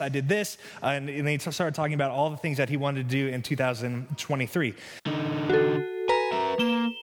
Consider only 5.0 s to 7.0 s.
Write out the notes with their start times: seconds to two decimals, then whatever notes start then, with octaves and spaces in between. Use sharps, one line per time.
5.07 D3 D#4
5.50 F#4 A4
6.09 B4 G#5 A#5
6.32 A#4 E5
6.59 A#3 E7 G7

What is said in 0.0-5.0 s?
I did this. and, and he started talking about all the things that he wanted to do in 2023.